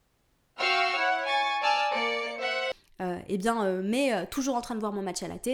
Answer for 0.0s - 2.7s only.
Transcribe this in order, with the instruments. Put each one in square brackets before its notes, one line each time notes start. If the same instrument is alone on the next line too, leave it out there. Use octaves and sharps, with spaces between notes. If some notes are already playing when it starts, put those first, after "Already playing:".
[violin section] F#4 F5 G5 C#6 E6 F6
E4 C#5 F#5
G#5 C#6 A6
D5 G#5 A5 E6 F6
A#3 D5 C#7
C5 E5 F#5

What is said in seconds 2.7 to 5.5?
eh bien, mais toujours en train de voir mon matcha latte.